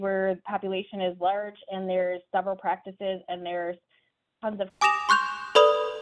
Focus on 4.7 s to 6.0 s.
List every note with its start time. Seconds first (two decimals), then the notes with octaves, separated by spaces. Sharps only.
4.81 G#5 D6 D#6 A#6 E7 F7
5.09 C6 C#6 F#6 G6 F7
5.55 A4 B4 D5 B5 D#6 F7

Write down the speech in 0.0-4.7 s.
where the population is large and there's several practices and there's tons of